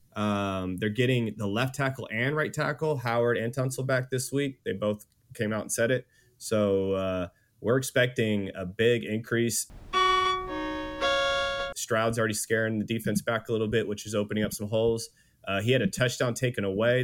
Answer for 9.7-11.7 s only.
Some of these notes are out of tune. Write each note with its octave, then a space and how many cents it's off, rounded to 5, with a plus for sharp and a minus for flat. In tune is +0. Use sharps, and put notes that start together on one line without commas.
F#4 +0 C#6 +40
D#4 -15 C#5 +0
C#5 -5 F5 +5